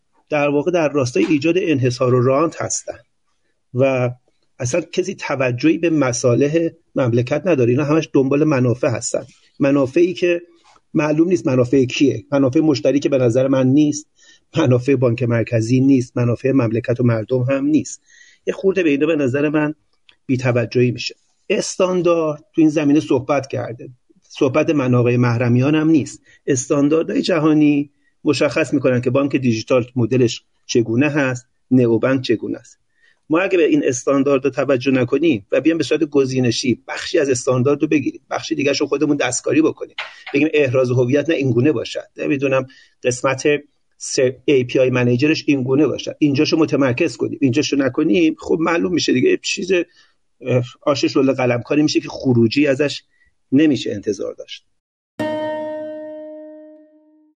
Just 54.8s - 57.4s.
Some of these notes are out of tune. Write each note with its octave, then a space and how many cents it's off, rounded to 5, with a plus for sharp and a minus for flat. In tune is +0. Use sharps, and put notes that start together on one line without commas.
D#4 -20